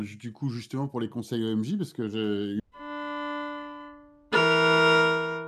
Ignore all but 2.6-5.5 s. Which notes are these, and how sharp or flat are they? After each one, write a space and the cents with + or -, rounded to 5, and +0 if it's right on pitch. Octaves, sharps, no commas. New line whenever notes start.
D4 +0 B5 +35
E3 -15 A#4 +0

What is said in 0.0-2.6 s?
du coup, justement pour les conseils OMJ, parce que j'ai eu